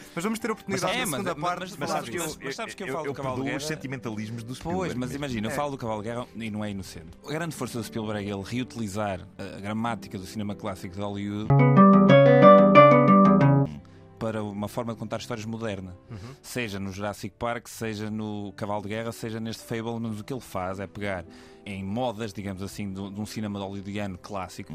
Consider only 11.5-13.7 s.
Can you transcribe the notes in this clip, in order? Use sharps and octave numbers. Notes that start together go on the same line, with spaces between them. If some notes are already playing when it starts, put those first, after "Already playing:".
Already playing: C#3
B3
G3
E2
C#3 C#4 C#5
B3
G3 D4 D5
E2
C#3 D4 D5
B3
G3
E2
C#3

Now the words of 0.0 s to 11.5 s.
Mas vamos ter a oportunidade É, na mas- segunda mas- parte mas- de Mas falar sabes que eu. Mas sabes que eu eu, falo eu do Cavalo de os Guerra? sentimentalismos do Spielberg. Pois, mas mesmo. imagina, eu É. falo do Cavalo de Guerra e não é inocente. A grande força do Spielberg é ele reutilizar a gramática do cinema clássico de Hollywood